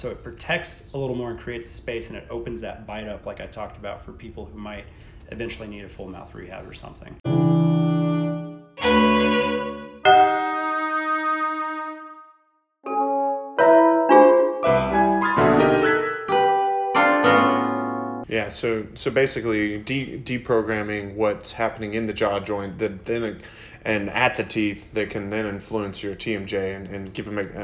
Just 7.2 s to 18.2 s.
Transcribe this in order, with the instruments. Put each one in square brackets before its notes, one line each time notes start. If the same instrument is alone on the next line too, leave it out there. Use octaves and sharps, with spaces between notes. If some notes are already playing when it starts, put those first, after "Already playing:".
[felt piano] C#2 E3 [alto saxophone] D4
[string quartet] D2 B4 C#5
[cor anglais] D#4 [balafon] G4 D#5 F#5
[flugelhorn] C#4 [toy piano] A4
[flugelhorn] E4 [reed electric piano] B4 E5 A#5 [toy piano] C#5
[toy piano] D4 F4 G#4 [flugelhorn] C5
[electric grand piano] C2 B4 E5 D6
G3 E4 G#5 G#6
B5 C6 D#6 F6 G#6 A6
A#1 B2 D3 E5 D#6
D#4 G4 A#4 D#5
A4 E6 F#6 G#6 B6
[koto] G4 B4
D4 F4 A4 C5 D5
A2 B3 C#4 F4 F#4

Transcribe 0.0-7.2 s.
So it protects a little more and creates space and it opens that bite up, like I talked about, for people who might eventually need a full mouth rehab or something.